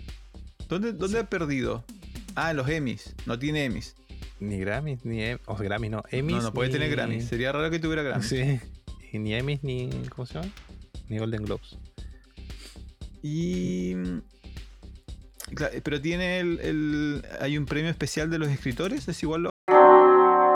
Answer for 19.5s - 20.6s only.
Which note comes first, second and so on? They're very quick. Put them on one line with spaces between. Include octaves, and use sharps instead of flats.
F#3 D4 C4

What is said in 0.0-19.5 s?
¿Dónde, dónde ha perdido? Ah, los Emmys. No tiene Emmys. Ni Grammys, ni Em- o Grammys no. Emmys. no, no puede ni- tener Grammys. Sería raro que tuviera Grammys. Sí. Ni Emmys ni. ¿Cómo se llama? Ni Golden Globes. Y. claro, pero tiene el, el- Hay un premio especial de los escritores, es igual lo